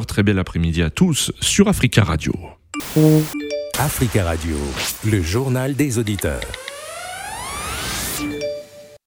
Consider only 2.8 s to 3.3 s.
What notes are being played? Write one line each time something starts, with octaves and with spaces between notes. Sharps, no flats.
D#3